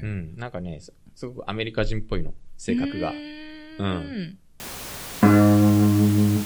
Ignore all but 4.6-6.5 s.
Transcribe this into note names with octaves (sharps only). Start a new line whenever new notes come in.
G#2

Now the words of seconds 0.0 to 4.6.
うん。なんかね、すすごくアメリカ人っぽいの、性格がう。ーん。